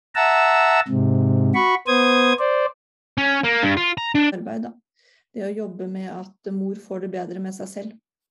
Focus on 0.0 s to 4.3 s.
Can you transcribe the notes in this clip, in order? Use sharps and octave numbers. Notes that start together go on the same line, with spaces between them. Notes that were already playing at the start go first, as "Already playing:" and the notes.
E5 F#5 A5 A#5 E6
G#2 C3
F#4 B5 C#6
B3 C5 D#6 G#6
C5 D5
C#4
A#3
G2
F4
A#5
D4